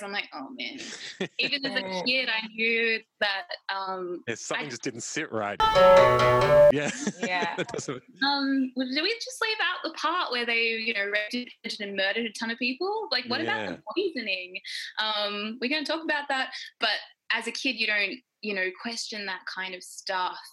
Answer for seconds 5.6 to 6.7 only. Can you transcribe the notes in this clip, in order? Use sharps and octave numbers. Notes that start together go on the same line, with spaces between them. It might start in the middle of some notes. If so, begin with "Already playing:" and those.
Already playing: A4
F#3
B2
B2
D3